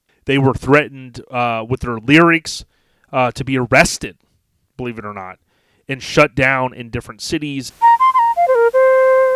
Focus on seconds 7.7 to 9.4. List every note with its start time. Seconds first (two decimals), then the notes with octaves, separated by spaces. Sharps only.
7.82 A#5
8.00 C6
8.14 C6
8.19 A#5
8.36 F5
8.48 C5
8.55 A#4
8.74 C5